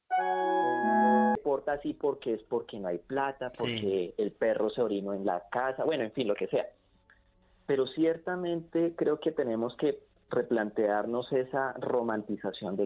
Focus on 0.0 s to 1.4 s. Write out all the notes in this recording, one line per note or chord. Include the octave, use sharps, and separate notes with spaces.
F#5
F#3 G#5
E4
B2
A3
B2